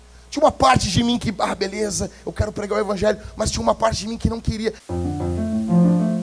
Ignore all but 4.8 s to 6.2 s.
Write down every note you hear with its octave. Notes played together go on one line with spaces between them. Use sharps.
F2
D3
F2
A3
A2
A2 F3
D4
A3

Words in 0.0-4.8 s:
Tinha uma parte de mim que, ah, beleza, eu quero pregar o evangelho, mas tinha uma parte de mim que não queria.